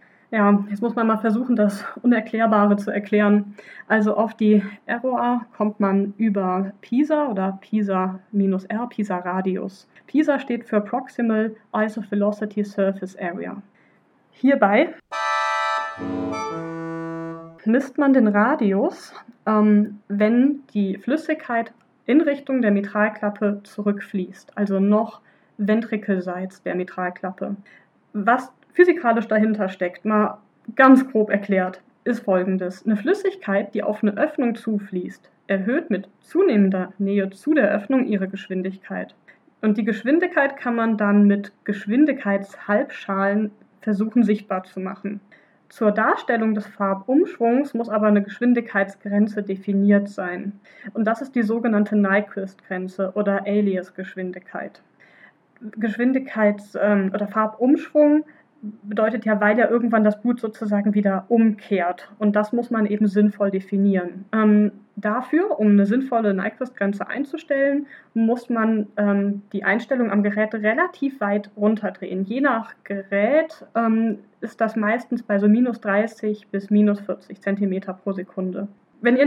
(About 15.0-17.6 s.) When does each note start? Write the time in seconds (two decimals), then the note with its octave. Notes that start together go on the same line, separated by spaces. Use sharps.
15.12 D5 E5 G5 A5 B5 D#6
15.98 F#2 A2
16.32 A4 D6
16.50 E3